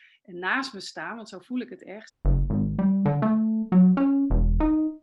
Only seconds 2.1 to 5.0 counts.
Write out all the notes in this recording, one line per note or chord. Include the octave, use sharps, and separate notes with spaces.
F#1
G#1
G3
D3
A3
F#3
C#4
E1
D#4